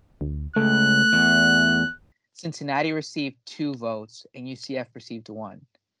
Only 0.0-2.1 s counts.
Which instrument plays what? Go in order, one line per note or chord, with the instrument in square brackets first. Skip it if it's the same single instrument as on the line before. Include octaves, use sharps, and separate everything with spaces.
[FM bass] D2
[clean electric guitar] C#2 [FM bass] A3 [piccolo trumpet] F#6
[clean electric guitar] E2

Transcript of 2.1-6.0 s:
Cincinnati received two votes and UCF received one.